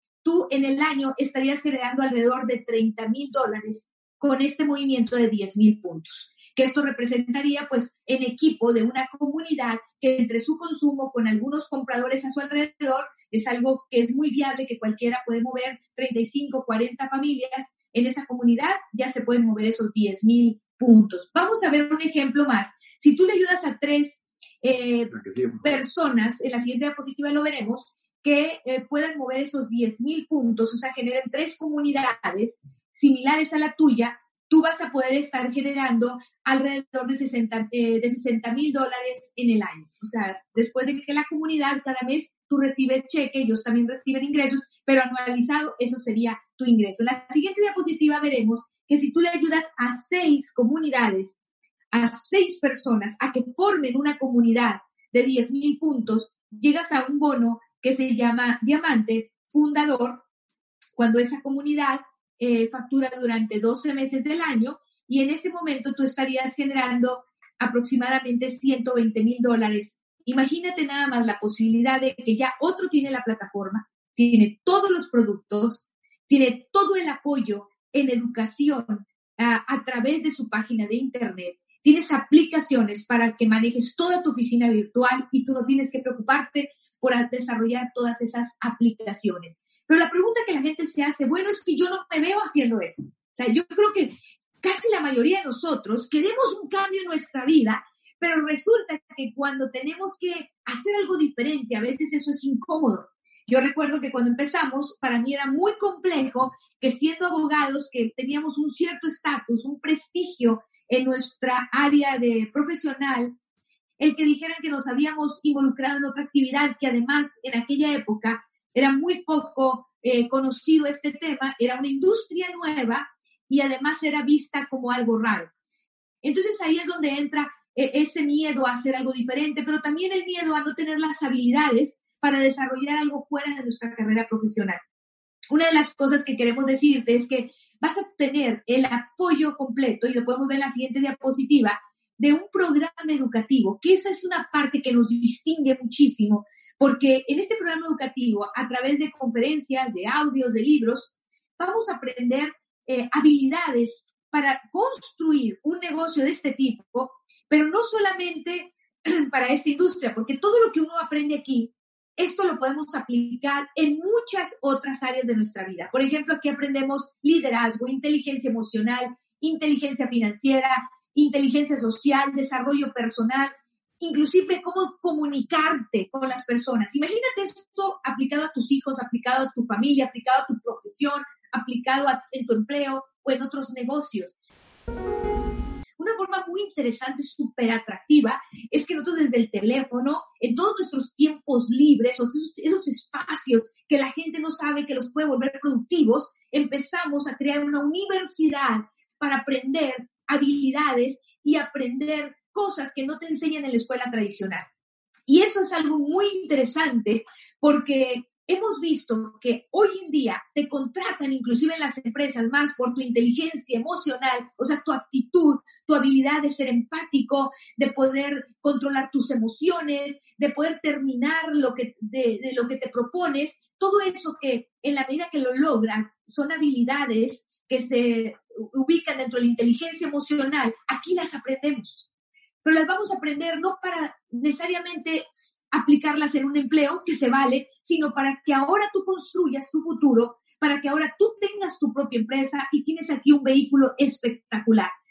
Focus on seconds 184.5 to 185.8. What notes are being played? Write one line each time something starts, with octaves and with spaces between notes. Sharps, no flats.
B3 A#4
F#4
G#4
C#4 G#4
B3
B3
C#4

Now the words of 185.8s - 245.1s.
Una forma muy interesante, súper atractiva, es que nosotros desde el teléfono, en todos nuestros tiempos libres, esos, esos espacios que la gente no sabe que los puede volver productivos, empezamos a crear una universidad para aprender habilidades y aprender cosas que no te enseñan en la escuela tradicional. Y eso es algo muy interesante porque hemos visto que hoy en día te contratan inclusive en las empresas más por tu inteligencia emocional, o sea, tu actitud, tu habilidad de ser empático, de poder controlar tus emociones, de poder terminar lo que, de, lo que te propones, todo eso que en la medida que lo logras son habilidades que se ubican dentro de la inteligencia emocional, aquí las aprendemos. Pero las vamos a aprender no para necesariamente aplicarlas en un empleo que se vale, sino para que ahora tú construyas tu futuro, para que ahora tú tengas tu propia empresa y tienes aquí un vehículo espectacular.